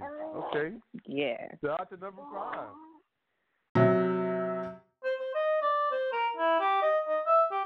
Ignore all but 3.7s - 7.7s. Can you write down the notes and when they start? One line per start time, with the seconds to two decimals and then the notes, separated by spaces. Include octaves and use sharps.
3.75 C3 F#3
5.04 C5
5.20 C5
5.35 D#5
5.62 D5
5.91 C5
6.12 A#4
6.37 E4
6.60 G4
6.82 D#5
7.08 D#5
7.26 E5
7.51 G4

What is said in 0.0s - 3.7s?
Okay. Yeah. Shout out to number five.